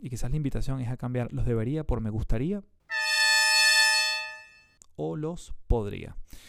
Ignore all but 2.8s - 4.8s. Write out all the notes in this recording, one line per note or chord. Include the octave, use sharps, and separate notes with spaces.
D#5 A5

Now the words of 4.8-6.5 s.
o los podría.